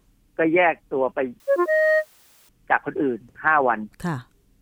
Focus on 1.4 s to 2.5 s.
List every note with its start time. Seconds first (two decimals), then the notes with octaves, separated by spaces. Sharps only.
1.48 C#5
1.57 F4
1.67 D#5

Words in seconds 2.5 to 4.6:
จากคนอื่นห้าวันค่ะ